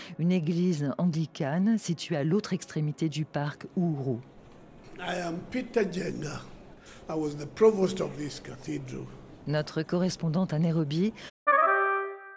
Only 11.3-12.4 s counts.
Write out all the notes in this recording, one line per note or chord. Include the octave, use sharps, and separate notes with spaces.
D5
C#5
D#5
E5
G4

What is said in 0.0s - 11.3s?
une église anglicane située à l'autre extrémité du parc Uhuru. I am Peter Jenga. I was the provost of this cathedral. Notre correspondante à Nairobi,